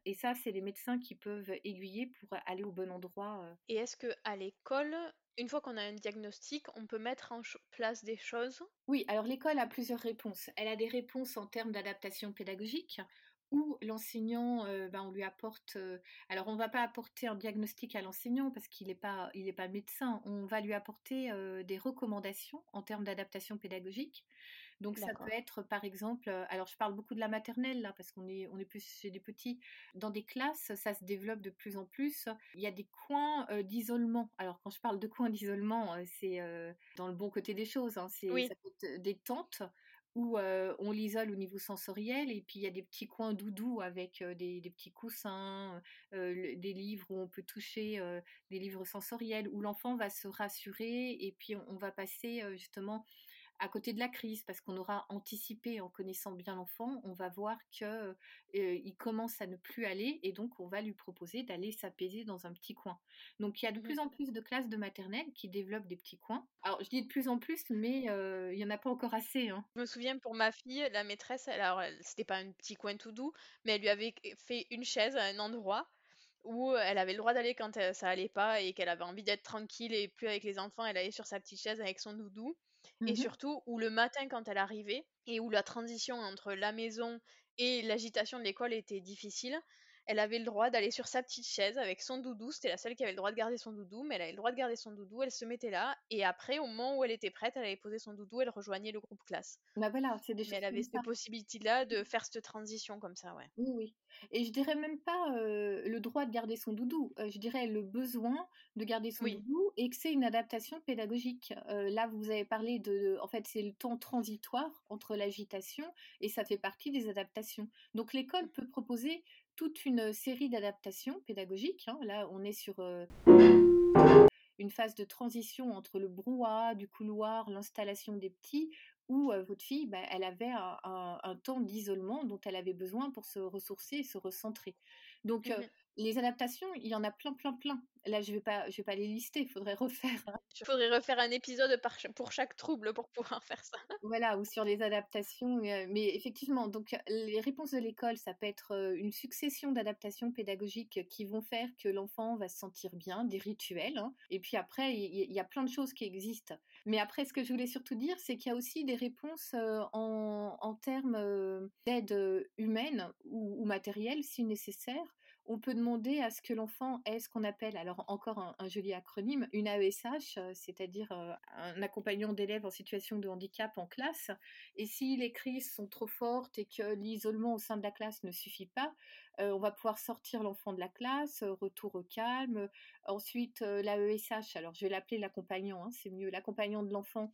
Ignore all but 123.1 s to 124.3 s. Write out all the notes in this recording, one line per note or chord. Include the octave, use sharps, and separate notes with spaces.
A2 F#3 B3 D#4 F4
G1 F2 C3 D#3 G3 G4
A4
G#4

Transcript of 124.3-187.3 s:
une phase de transition entre le brouhaha du couloir, l'installation des petits, où votre fille, bah, elle avait un, temps d'isolement dont elle avait besoin pour se ressourcer et se recentrer. Donc, mmh les adaptations, il y en a plein, plein, plein. Là, je vais pas, je vais pas les lister. Il faudrait refaire. Il faudrait refaire un épisode pour chaque trouble pour pouvoir faire ça. Voilà, ou sur les adaptations. Euh, mais effectivement, donc les réponses de l'école, ça peut être euh, une succession d'adaptations pédagogiques qui vont faire que l'enfant va se sentir bien, des rituels. Hein. Et puis après, il y, a plein de choses qui existent. Mais après, ce que je voulais surtout dire, c'est qu'il y a aussi des réponses euh, en, termes d'aide humaine ou, ou matérielle, si nécessaire on peut demander à ce que l'enfant ait ce qu'on appelle, alors encore un, joli acronyme, une AESH, euh, c'est-à-dire euh, un accompagnant d'élèves en situation de handicap en classe. Et si les crises sont trop fortes et que l'isolement au sein de la classe ne suffit pas, euh, on va pouvoir sortir l'enfant de la classe, retour au calme. Ensuite, l'AESH, alors je vais l'appeler l'accompagnant, hein, c'est mieux, l'accompagnant de l'enfant.